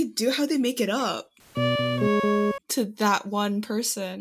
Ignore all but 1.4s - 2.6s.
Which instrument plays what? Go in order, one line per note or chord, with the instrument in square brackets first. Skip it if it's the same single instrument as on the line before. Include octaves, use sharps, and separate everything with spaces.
[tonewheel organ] B2 [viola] D5
[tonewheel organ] B2
[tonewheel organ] G#3 [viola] C#5
[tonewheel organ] G#3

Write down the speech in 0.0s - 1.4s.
do how they make it up?